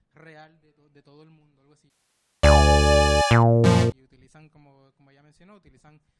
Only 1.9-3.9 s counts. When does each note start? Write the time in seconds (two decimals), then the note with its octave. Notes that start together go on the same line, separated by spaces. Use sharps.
2.43 D2 D5 G#5
3.31 A#2
3.64 F#2 F3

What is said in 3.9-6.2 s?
Y utilizan, como, como ya mencionó, utilizan